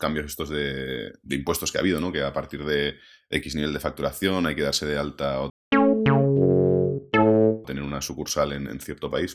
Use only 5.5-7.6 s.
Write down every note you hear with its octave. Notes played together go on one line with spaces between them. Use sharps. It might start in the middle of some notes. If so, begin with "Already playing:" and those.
A3 C#4
C#3
F#2
A2 A4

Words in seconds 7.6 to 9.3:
tener una sucursal en, cierto país.